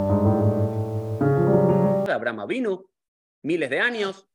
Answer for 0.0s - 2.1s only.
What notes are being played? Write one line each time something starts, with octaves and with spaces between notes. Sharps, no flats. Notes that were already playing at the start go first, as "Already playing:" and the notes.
Already playing: G2
G#2
A2
A2
C#3
F3
G3
F#3
F#3
G3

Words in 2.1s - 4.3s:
de Abraham Avinu, miles de años,